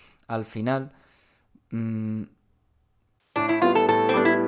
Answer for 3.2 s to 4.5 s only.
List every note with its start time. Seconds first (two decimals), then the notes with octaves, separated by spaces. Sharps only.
3.36 A2 D4
3.49 E4
3.62 G3 B3 F4
3.75 A4
3.88 A2 A4
4.09 C4
4.14 G3 B3 D4
4.25 E4